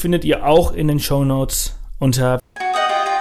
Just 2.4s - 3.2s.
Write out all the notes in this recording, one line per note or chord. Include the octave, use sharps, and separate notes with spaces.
F#4 G#5
D#5 F#5 G5 D#6
F4 G4 D#5 G5
F4 G5